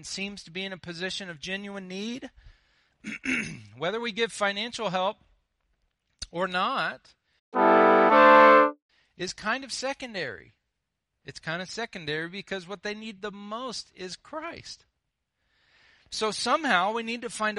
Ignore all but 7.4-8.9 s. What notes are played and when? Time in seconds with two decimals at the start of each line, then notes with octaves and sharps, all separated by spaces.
7.55 G3 B3 E4 A4
8.10 A3 D4 A4 C5